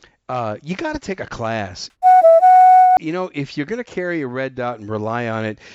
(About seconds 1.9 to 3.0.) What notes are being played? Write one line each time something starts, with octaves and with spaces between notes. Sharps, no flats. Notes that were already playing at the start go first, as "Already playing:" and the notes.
F#5
E5
F#5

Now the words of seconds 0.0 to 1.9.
Uh, you got to take a class.